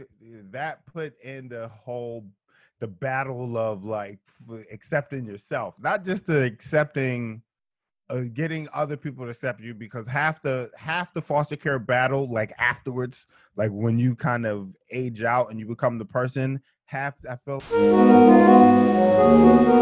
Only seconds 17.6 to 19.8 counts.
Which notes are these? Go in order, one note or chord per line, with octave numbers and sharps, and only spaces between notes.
G#2 A#4
F#4
B3
A#4
G#2
F4
B3 F#4
G#2
F#3
D#2 G#4
B3 F#4
B3 A#4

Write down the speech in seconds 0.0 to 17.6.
that put in the whole the battle of like accepting yourself not just the accepting uh, getting other people to accept you because half the half the foster care battle like afterwards like when you kind of age out and you become the person half i feel